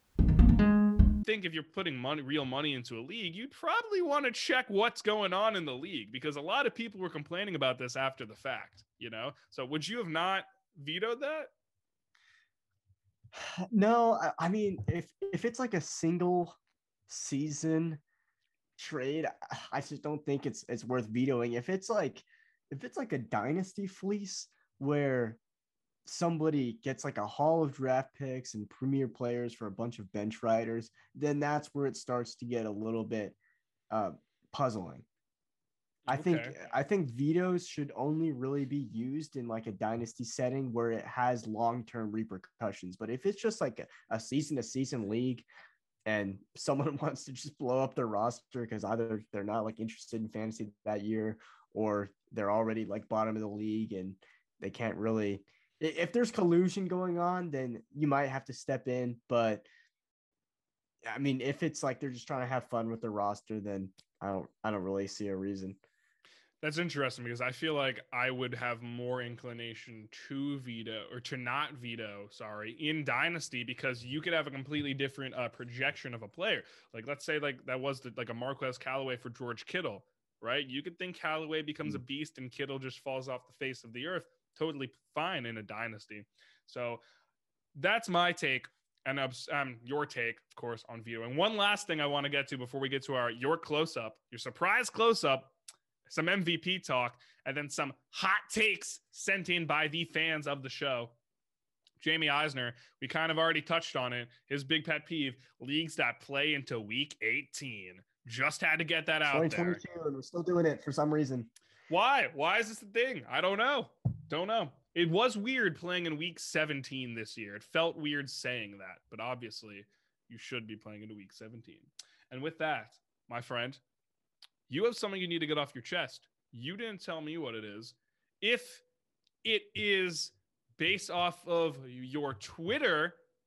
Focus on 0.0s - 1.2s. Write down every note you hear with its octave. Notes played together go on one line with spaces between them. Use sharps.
G#3
D#3
A#3
A#3
G#3
G#3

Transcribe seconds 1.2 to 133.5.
think if you're putting money, real money into a league, you'd probably want to check what's going on in the league because a lot of people were complaining about this after the fact. You know, so would you have not vetoed that? No, I, I mean, if if it's like a single season trade, I- just don't think it's it's worth vetoing. If it's like if it's like a dynasty fleece where somebody gets like a haul of draft picks and premier players for a bunch of bench riders, then that's where it starts to get a little bit uh, puzzling. I think Okay. I think vetoes should only really be used in like a dynasty setting where it has long-term repercussions. But if it's just like a, a season to season league and someone wants to just blow up their roster because either they're not like interested in fantasy that year or they're already like bottom of the league and they can't really if there's collusion going on, then you might have to step in. But I mean, if it's like they're just trying to have fun with the roster, then I don't I don't really see a reason. That's interesting because I feel like I would have more inclination to veto or to not veto, sorry, in Dynasty because you could have a completely different uh, projection of a player. Like, let's say like that was the, like a Marquez Callaway for George Kittle, right? You could think Callaway becomes a beast and Kittle just falls off the face of the earth. Totally fine in a Dynasty. So that's my take. And um, your take, of course, on veto. And one last thing I want to get to before we get to our your close up, your surprise close up some MVP talk, and then some hot takes sent in by the fans of the show. Jamie Eisner, we kind of already touched on it. His big pet peeve leagues that play into week 18. Just had to get that out there. 2022, and we're still doing it for some reason. Why? Why is this a thing? I don't know. Don't know. It was weird playing in week 17 this year. It felt weird saying that, but obviously you should be playing into week 17. And with that, my friend, you have something you need to get off your chest. You didn't tell me what it is. If it is based off of your Twitter